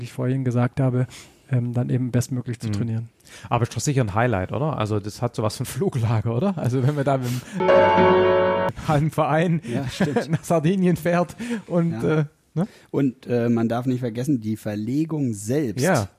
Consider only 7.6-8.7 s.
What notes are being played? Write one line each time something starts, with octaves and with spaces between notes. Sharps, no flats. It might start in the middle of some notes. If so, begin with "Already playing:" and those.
Already playing: F#3 A4
G1 C#5
F#3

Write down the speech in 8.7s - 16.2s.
halben Verein ja, nach Sardinien fährt und ja. äh, ne? und äh, man darf nicht vergessen, die Verlegung selbst ja.